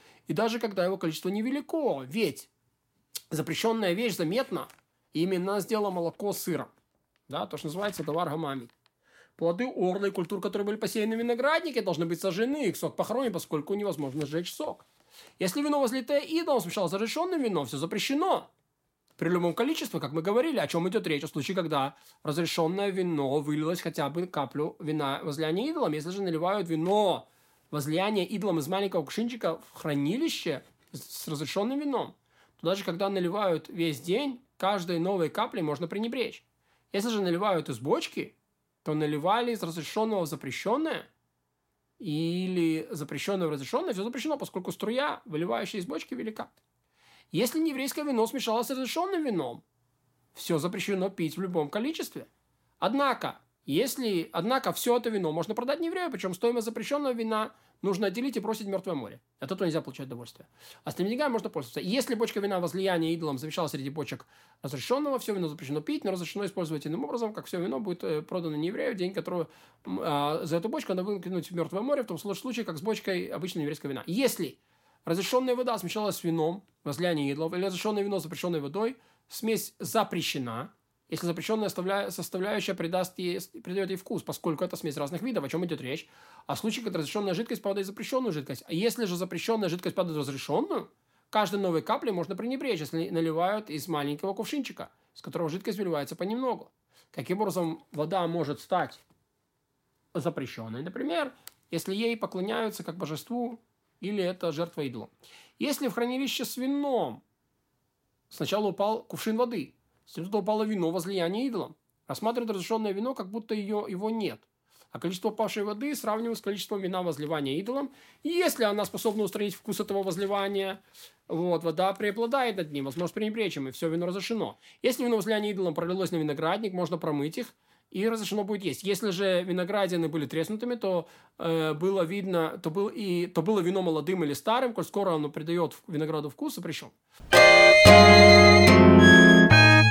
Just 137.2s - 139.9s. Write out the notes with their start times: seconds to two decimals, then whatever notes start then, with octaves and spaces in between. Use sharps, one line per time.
137.33 F3 G#3 D5 D#5 G5 C7
137.85 F#2 D3 G3 G#3 F4 G#4
138.67 D2 D#3 F3 G#3 A3 C4
139.00 G#6
139.51 A2 D#4 G#5 G6